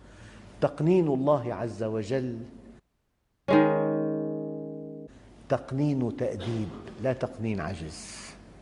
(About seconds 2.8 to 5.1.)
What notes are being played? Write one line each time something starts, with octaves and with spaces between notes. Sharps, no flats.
D#3 G#3 C#4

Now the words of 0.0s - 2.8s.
تقنين الله عز وجل